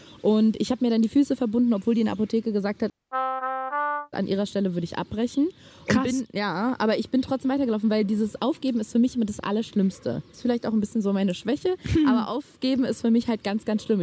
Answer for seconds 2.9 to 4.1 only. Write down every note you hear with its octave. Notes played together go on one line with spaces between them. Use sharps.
C4
C4
D4